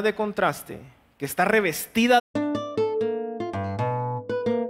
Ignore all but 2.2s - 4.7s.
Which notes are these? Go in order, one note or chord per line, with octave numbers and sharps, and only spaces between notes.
D4
D5
A4
A#3
F4
G2
B2
B4
A#3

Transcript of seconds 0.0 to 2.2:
de contraste que está revestida